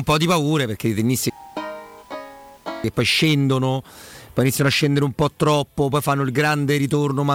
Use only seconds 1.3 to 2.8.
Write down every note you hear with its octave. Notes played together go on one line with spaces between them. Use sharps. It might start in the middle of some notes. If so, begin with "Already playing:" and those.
Already playing: G5 G#5 A#5
G#3 D#4 A#4 D#5 B5
C#4 G#4 D#5 B5
A#3 C#4 E4 A#5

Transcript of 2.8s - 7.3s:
che poi scendono poi iniziano a scendere un po' troppo, poi fanno il grande ritorno ma